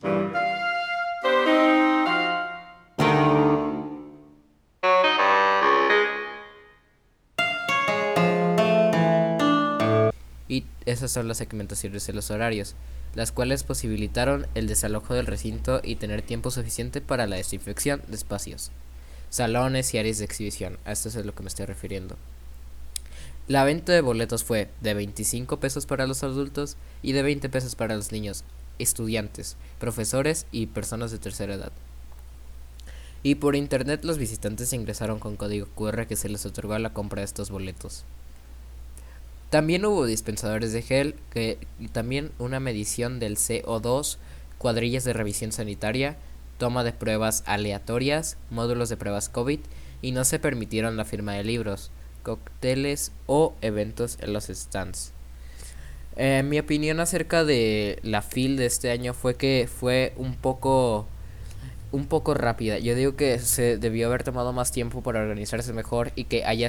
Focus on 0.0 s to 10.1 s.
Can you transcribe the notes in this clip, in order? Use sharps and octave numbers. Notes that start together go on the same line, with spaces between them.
G2 A#2 C#3 E3 G3
F5
B3 D4 G4 C5
C4 D#4
F3 F#4 F5
D2 D3 D#3 G3
F#3
D#4
G2
C#2
G#3
F5
C#5
G#3
F3
A3
E3
D4
A2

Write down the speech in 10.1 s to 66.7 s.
y esas son las segmentaciones de los horarios, las cuales posibilitaron el desalojo del recinto y tener tiempo suficiente para la desinfección de espacios, salones y áreas de exhibición. A esto es a lo que me estoy refiriendo. La venta de boletos fue de 25 pesos para los adultos y de 20 pesos para los niños, estudiantes, profesores y personas de tercera edad. Y por internet los visitantes ingresaron con código QR que se les otorgó a la compra de estos boletos. También hubo dispensadores de gel que, también una medición del CO2, cuadrillas de revisión sanitaria, toma de pruebas aleatorias, módulos de pruebas COVID y no se permitieron la firma de libros, cócteles o eventos en los stands. Eh, mi opinión acerca de la FIL de este año fue que fue un poco un poco rápida. Yo digo que se debió haber tomado más tiempo para organizarse mejor y que haya